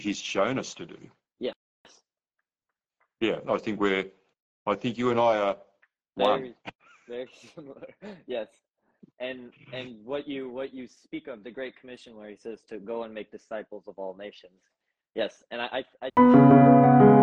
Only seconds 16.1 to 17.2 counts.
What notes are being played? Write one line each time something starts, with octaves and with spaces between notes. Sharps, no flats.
B3 B5
C#3
C#3
B3
B3 F#5
G#3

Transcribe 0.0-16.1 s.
He's shown us to do yeah, I think we're, I think you and I are very, very similar. yes, and and what you what you speak of the Great Commission, where he says to go and make disciples of all nations. Yes, and I I, I